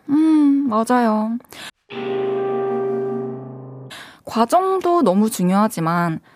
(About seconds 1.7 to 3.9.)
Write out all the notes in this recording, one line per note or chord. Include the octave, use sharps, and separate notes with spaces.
C3 G#3 A#3 G4